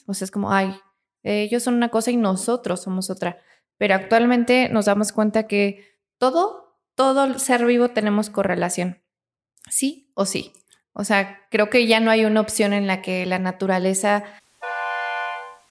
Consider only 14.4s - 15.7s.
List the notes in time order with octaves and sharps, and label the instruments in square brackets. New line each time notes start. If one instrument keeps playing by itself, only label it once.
[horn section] B4 D5 F5 G5 A5 C6